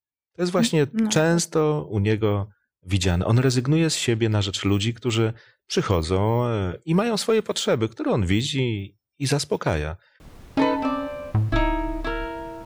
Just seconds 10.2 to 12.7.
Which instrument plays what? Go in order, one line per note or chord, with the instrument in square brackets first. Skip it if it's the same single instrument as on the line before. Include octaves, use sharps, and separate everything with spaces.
[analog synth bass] C#4 [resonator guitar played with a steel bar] D#4 A4 B4
[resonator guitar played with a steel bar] C4 D5
[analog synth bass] A2
[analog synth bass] D1 [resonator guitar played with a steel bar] D#4 E4
[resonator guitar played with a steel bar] E4 A#4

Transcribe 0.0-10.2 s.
To jest właśnie No. często u Niego widziane. On rezygnuje z siebie na rzecz ludzi, którzy przychodzą e, i mają swoje potrzeby, które On widzi i zaspokaja.